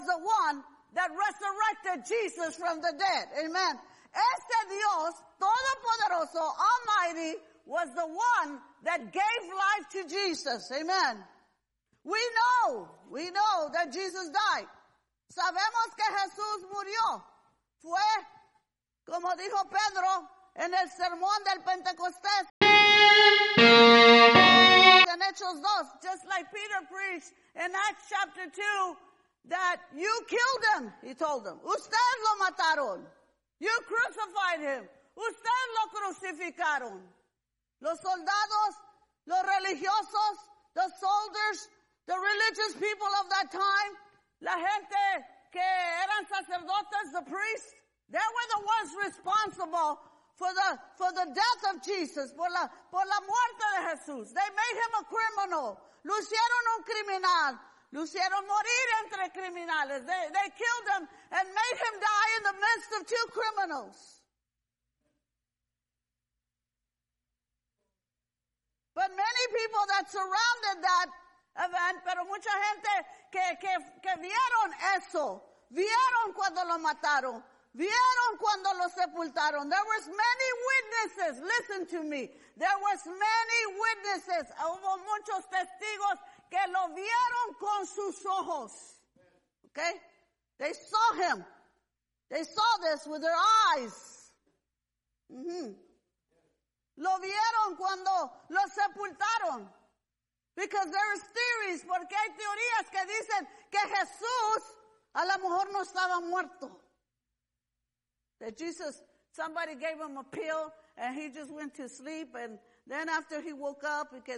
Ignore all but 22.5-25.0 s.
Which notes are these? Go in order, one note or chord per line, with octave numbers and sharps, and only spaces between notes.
G#4
A#3
F#4